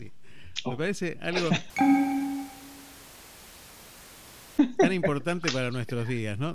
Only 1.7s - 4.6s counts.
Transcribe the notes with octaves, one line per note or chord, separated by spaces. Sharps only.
C#4 G5 C#7